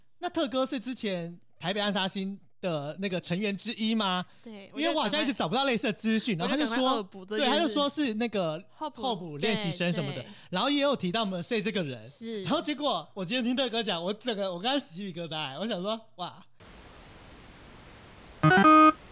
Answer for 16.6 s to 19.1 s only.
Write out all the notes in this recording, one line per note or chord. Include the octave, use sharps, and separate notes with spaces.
D#3
F#4
G3
D#4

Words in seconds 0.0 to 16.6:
那特哥是之前台北暗杀星的那个成员之一吗？对，因为我好像一直找不到类似的资讯。”然后他就说：“对，他就说是那个候补练习生什么的。”然后也有提到 Mercy 这个人，是，然后结果我今天听特哥讲，我整个我刚刚起鸡皮疙瘩，我想说：“哇，